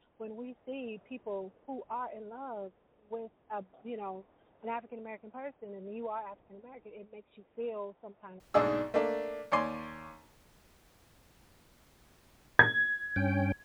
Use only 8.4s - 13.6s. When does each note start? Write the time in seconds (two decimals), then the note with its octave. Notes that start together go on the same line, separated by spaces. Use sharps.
8.54 B1 G#2 D4 G#4 E6
8.94 A3 A#3 D4
9.52 D#2 C#5 D5 G#5 C6
12.59 G#6
13.16 G2 C#4 G5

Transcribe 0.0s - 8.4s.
When we see people who are in love with a, you know, an African American person, and you are African American, it makes you feel some kind